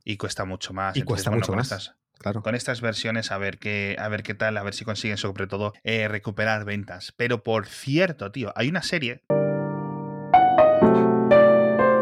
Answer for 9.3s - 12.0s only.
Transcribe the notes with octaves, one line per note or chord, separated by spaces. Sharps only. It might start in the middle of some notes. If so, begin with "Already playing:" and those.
Already playing: D3 G3 A#4 D5
F#5
D#5
C3 F#3 A3
D5
C5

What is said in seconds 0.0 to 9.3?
Y cuesta mucho más. Y cuesta mucho más. Estas, Claro. con estas versiones, a ver qué, a ver qué tal, a ver si consiguen sobre todo eh, recuperar ventas. Pero por cierto, tío, hay una serie.